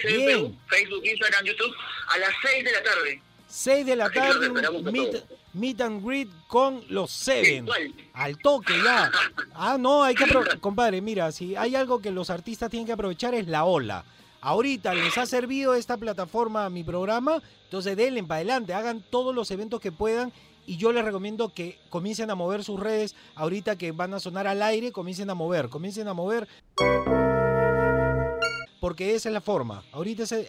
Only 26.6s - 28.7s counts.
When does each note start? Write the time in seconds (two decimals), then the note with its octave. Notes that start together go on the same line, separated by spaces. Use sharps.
26.78 C2 G4 B4 D5 C#6
27.06 C2 A4 A#4 E5
28.42 F6 C#7